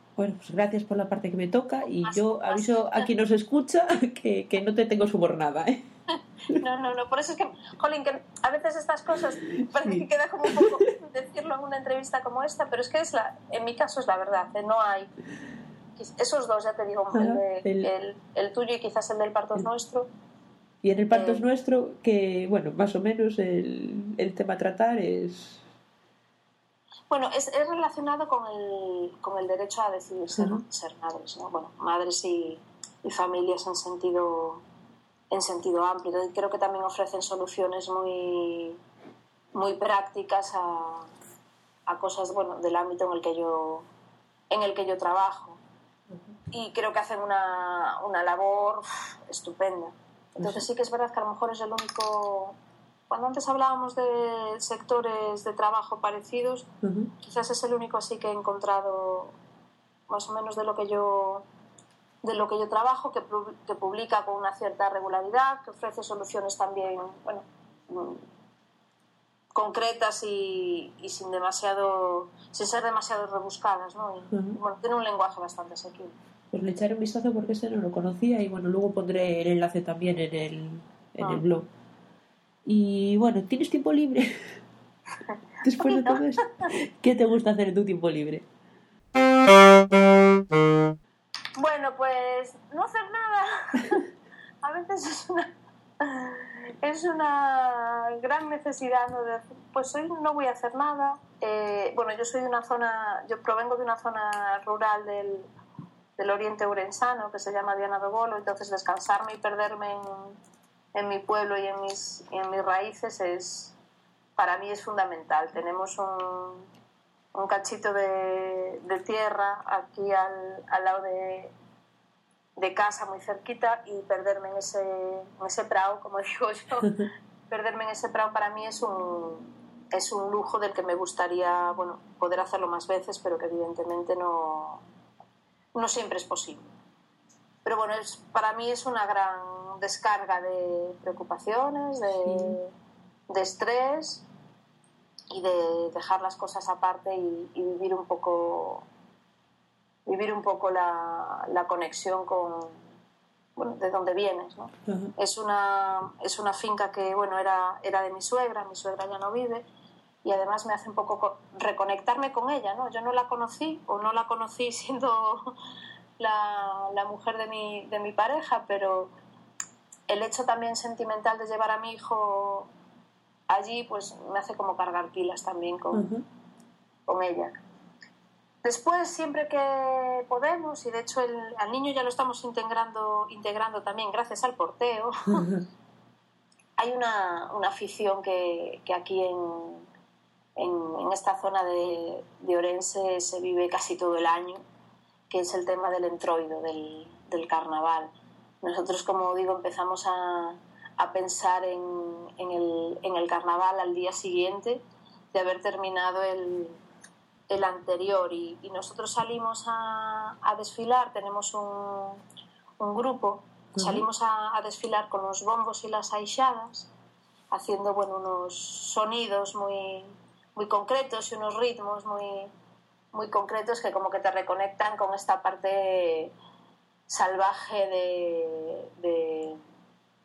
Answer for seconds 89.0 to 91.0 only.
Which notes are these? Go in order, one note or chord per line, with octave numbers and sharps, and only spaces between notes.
C4
G3
G3
D#3